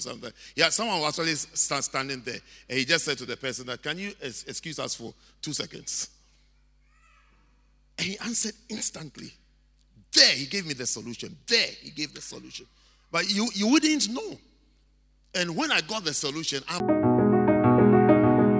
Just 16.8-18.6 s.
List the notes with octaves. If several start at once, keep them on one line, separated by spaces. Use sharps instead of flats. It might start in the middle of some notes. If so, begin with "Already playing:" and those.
Already playing: B2 G#3 F#4
D#4
B2
G#3
F#4
D#4
B2
G#3
F#4
D#4
B2
G#3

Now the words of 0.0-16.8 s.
something, yeah, someone was actually stand, standing there. And he just said to the person that, can you excuse us for two seconds? And he answered instantly. There, he gave me the solution. There, he gave the solution. But you, you wouldn't know. And when I got the solution, I